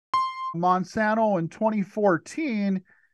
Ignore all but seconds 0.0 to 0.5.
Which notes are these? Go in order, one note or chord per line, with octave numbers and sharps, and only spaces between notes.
C6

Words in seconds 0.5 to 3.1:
Monsanto in 2014